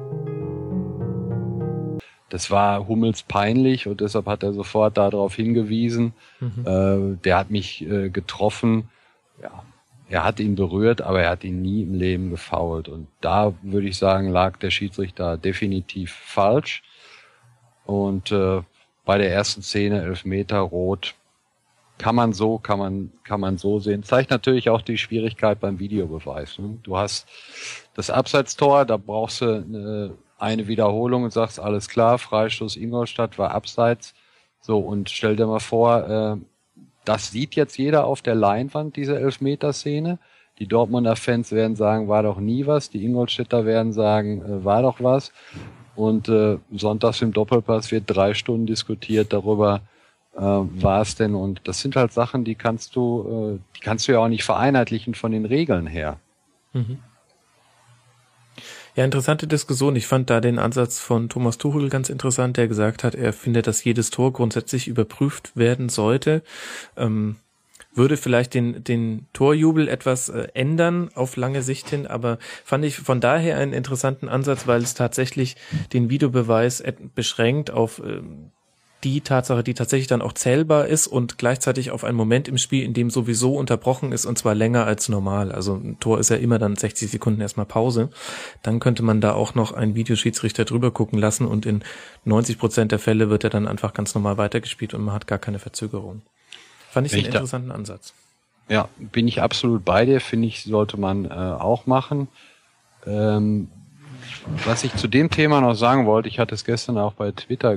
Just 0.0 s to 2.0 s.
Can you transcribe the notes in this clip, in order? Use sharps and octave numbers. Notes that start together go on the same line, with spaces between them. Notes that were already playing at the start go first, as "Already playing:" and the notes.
Already playing: C3 G#4
D#3
G#4
F2
F#3
A#2
A#2
D#3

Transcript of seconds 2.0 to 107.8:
das war Hummels peinlich und deshalb hat er sofort darauf hingewiesen. Mhm. Äh, der hat mich äh, getroffen. Ja, er hat ihn berührt, aber er hat ihn nie im Leben gefault. Und da würde ich sagen, lag der Schiedsrichter definitiv falsch. Und äh, bei der ersten Szene, Elfmeter, Rot, kann man so, kann man, kann man so sehen. Zeigt natürlich auch die Schwierigkeit beim Videobeweis. Ne? Du hast das Abseitstor, da brauchst du eine, eine Wiederholung und sagst, alles klar, Freistoß Ingolstadt war abseits. So, und stell dir mal vor, äh, das sieht jetzt jeder auf der Leinwand, diese Elfmeterszene. Die Dortmunder Fans werden sagen, war doch nie was. Die Ingolstädter werden sagen, äh, war doch was. Und äh, sonntags im Doppelpass wird drei Stunden diskutiert darüber, äh, war es denn. Und das sind halt Sachen, die kannst du, äh, die kannst du ja auch nicht vereinheitlichen von den Regeln her. Mhm. Ja, interessante Diskussion. Ich fand da den Ansatz von Thomas Tuchel ganz interessant, der gesagt hat, er findet, dass jedes Tor grundsätzlich überprüft werden sollte. Ähm, würde vielleicht den, den Torjubel etwas äh, ändern auf lange Sicht hin, aber fand ich von daher einen interessanten Ansatz, weil es tatsächlich den Videobeweis beschränkt auf äh, die Tatsache, die tatsächlich dann auch zählbar ist und gleichzeitig auf einen Moment im Spiel, in dem sowieso unterbrochen ist und zwar länger als normal. Also ein Tor ist ja immer dann 60 Sekunden erstmal Pause. Dann könnte man da auch noch einen Videoschiedsrichter drüber gucken lassen und in 90 Prozent der Fälle wird er dann einfach ganz normal weitergespielt und man hat gar keine Verzögerung. Fand ich einen interessanten Ansatz. Ja, bin ich absolut bei dir, finde ich, sollte man äh, auch machen. Ähm, was ich zu dem Thema noch sagen wollte, ich hatte es gestern auch bei Twitter